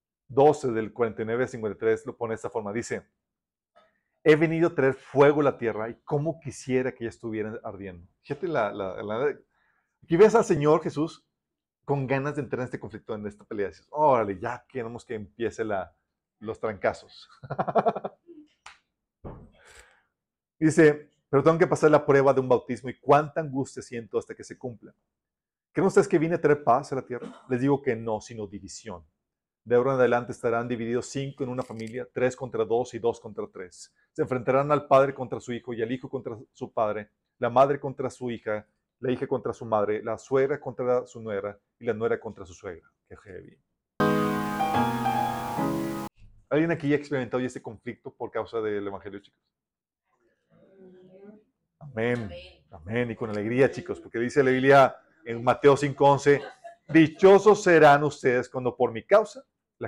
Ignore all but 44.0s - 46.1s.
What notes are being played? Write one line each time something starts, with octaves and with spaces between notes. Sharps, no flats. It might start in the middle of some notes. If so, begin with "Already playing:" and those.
Already playing: D#3 G#3 B3 D#6 G6
G5
B2 A#3 G#5
G5
G#5
C#3 E3 G#3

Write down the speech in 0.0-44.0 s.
12 del 49 al 53 lo pone de esta forma. Dice, he venido a traer fuego a la tierra y cómo quisiera que ya estuviera ardiendo. Fíjate, la, aquí ves al Señor Jesús con ganas de entrar en este conflicto, en esta pelea. Dices, órale, ya queremos que empiece la, los trancazos. Dice, pero tengo que pasar la prueba de un bautismo y cuánta angustia siento hasta que se cumpla. ¿Creen ustedes que viene a traer paz a la tierra? Les digo que no, sino división. De ahora en adelante estarán divididos cinco en una familia, tres contra dos y dos contra tres. Se enfrentarán al padre contra su hijo y al hijo contra su padre, la madre contra su hija, la hija contra su madre, la suegra contra su nuera y la nuera contra su suegra. Qué heavy.